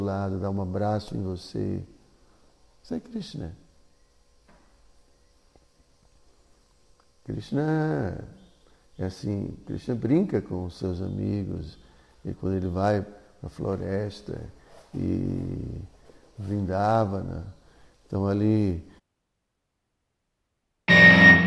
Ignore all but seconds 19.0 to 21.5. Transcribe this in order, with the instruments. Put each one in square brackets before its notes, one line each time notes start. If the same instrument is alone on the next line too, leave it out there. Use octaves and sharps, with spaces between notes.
[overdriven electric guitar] F2 G3 [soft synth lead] A#6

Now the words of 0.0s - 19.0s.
lado, dá um abraço em você. Isso é Krishna. Krishna é assim, Krishna brinca com os seus amigos, e quando ele vai para a floresta e Vrindavana, então ali